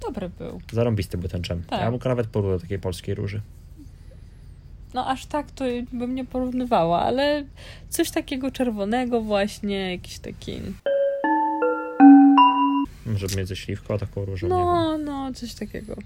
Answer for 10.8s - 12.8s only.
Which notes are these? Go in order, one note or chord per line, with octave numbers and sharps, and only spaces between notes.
C#5
D#4
B4
C#4
B5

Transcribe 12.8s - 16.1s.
Może między śliwką a taką różą. No, no, coś takiego.